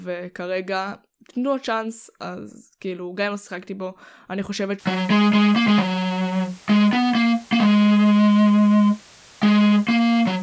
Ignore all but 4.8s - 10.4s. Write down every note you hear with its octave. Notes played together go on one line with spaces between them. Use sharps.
F#3
G#3
G#3
A#3
G#3
F#3
G#3
B3
A#3
A#3
G#3
G#3
A#3
F#3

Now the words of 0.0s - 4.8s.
uh, כרגע. תנו לו צ'אנס, אז כאילו, גם אם לא שיחקתי בו, אני חושבת